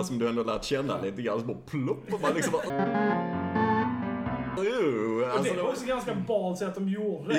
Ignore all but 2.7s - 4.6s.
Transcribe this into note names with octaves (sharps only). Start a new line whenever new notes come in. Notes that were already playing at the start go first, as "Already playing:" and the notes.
Already playing: C#3
G3
A#3
G#3
F3
F#2
A#2 A3
B3
G3
C2